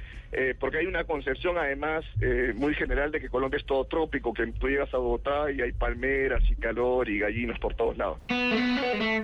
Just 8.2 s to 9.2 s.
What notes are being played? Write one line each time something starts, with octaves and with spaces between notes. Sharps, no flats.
B3
A3
B3
C#4
B3
G#3
A3